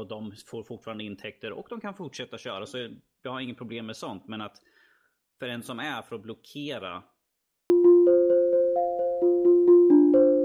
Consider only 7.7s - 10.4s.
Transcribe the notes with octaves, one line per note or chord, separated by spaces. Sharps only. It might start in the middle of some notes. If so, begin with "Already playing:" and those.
Already playing: F4
F4
C5
C5
C5
F5
C5
F4
F4
F4
D4
C5